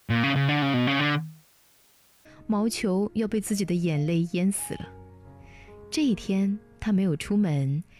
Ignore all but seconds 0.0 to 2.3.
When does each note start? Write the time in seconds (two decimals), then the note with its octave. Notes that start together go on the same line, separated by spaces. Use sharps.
0.10 A#2
0.23 C#3
0.36 C#3
0.49 D3
0.62 C#3
0.74 B2
0.87 C#3
0.99 D3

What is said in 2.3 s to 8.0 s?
毛球要被自己的眼泪淹死了。这一天，他没有出门，